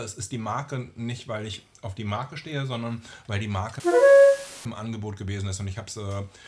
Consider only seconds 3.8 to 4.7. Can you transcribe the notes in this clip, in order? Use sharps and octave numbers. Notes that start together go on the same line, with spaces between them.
F4
B4
C#5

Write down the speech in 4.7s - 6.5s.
im Angebot gewesen ist. Und ich habe es äh,